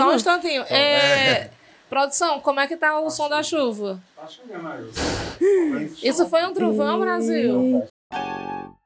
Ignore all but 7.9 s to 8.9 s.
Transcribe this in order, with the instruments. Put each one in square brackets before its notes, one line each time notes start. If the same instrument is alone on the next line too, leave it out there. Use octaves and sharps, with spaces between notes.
[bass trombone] F#1 [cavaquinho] F#4 G4 C#5 [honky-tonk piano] G#5 A5